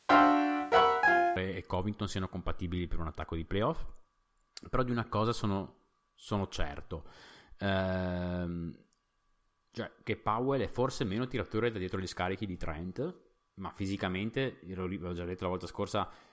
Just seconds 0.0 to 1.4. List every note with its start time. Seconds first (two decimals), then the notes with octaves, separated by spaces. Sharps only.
0.09 D4 F#4 E5 F5 G5 C6
0.72 A#4 E5 F#5 B5 C#6
1.03 F4 G#5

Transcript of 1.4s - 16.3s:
e, e, Covington siano compatibili per un attacco di playoff. Però di una cosa sono, sono certo. Uh, cioè, che Powell è forse meno tiratore da dietro gli scarichi di Trent, ma fisicamente, l'ho già detto la volta scorsa,